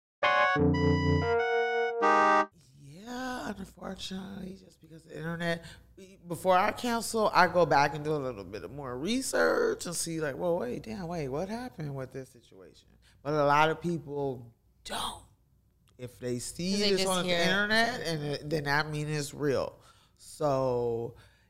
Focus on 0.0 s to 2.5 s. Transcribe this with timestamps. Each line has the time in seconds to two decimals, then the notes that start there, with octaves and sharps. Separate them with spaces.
0.23 C#5 D5 F#5 G#5 C6
0.56 F2 D3
0.74 B5
1.22 A#4 F5
1.39 F#5
2.02 G#3 D#4 G4